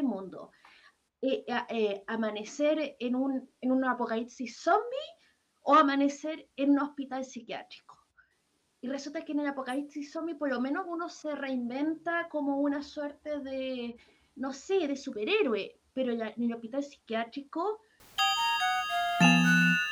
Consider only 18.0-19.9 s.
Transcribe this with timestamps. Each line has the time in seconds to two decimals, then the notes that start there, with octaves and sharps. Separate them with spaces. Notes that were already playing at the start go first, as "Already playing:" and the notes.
18.18 G5 D#6 G#6 G7
18.36 A#5
18.60 F#5 G#6
18.90 F5
19.20 F3 B3 G#5 A6 E7 F7
19.45 F#6